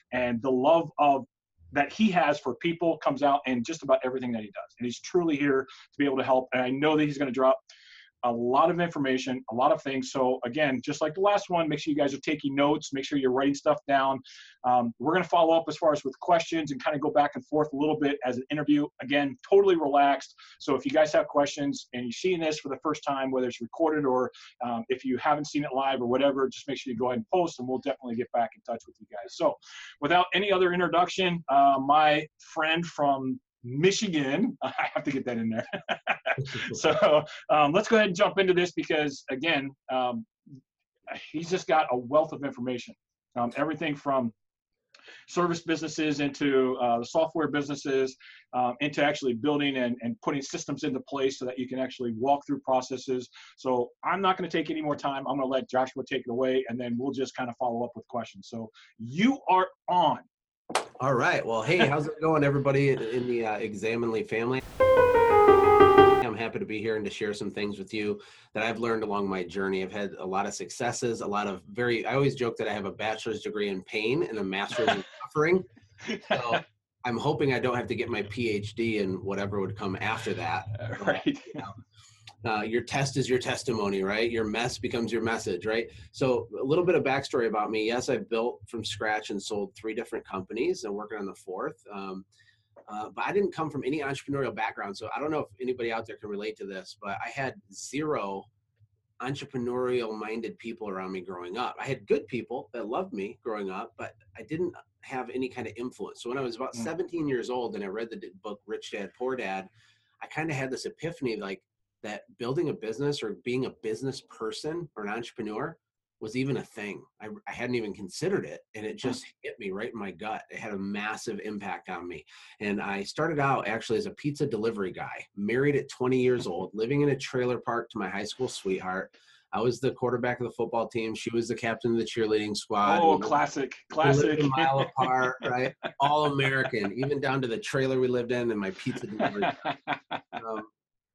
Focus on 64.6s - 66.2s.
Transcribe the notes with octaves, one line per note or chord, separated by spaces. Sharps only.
C5
B4
A#4
G#4
G4
G#4
G4
G4